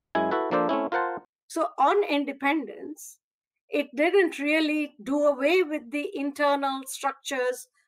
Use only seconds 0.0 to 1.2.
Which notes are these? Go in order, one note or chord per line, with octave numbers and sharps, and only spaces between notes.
F#2 G#3 E4 G#5
E4 F#4 A4 B4
F3 A#3 D4 A4 C5 D5
A3 C4 C#4 E4
F4 A#4 C5 F#5 A5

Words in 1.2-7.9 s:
So on independence, it didn't really do away with the internal structures